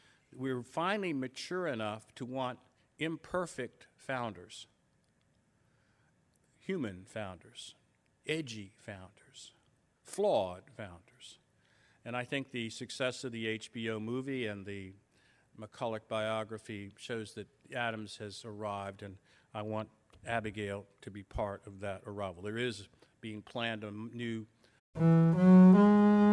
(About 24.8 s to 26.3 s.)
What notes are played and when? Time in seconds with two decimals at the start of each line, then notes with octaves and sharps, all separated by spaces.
24.97 E3
25.36 F#3
25.76 G#3